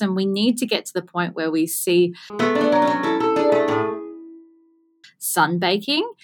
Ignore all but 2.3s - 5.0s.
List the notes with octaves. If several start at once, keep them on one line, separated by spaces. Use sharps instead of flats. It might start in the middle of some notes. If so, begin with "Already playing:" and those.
Already playing: G#3
A3 B3
D4
B3
F#3
C#4
F#3
E4 A4
A4
D4 G#4
A3
A2 G#4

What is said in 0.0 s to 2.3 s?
And we need to get to the point where we see